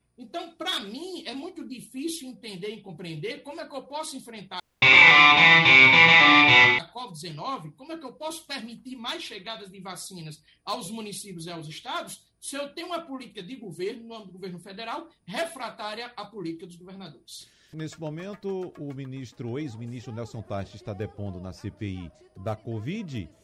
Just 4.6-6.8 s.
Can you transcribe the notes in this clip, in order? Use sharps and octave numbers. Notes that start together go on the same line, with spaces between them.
C3
F3
E3
D3
E3
C3
E3
E3
D3
B2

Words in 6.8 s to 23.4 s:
a Covid-19, como é que eu posso permitir mais chegadas de vacinas aos municípios e aos estados, se eu tenho uma política de governo, no âmbito do governo federal, refratária à política dos governadores. Nesse momento, o ministro, o ex-ministro Nelson Tati está depondo na CPI da Covid.